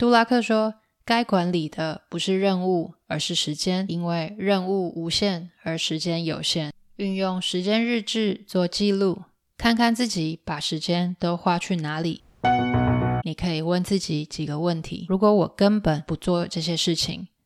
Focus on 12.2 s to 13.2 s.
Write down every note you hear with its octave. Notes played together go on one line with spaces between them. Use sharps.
B2 F#5
B2
B1
B1
B2